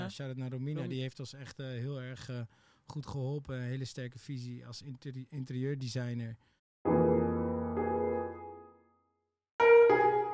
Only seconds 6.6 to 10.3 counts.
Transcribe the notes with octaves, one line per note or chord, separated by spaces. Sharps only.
F2 E3 A#3 G#4
G#4
A#4
G#4